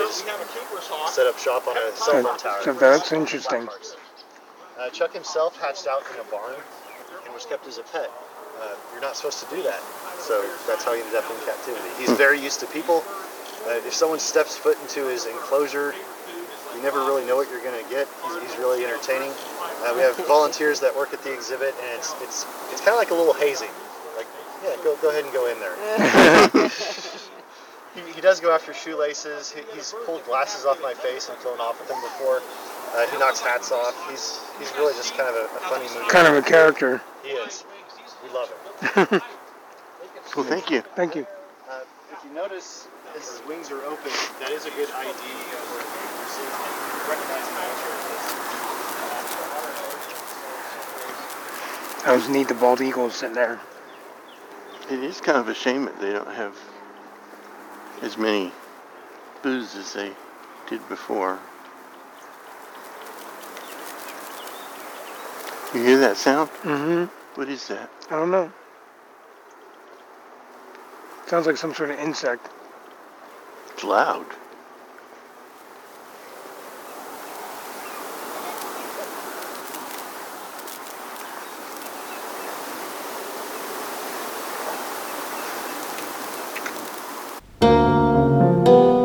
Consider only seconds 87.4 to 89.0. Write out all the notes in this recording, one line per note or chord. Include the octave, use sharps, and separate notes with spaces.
D2 A#3
D2
C#3
F3
G3 B3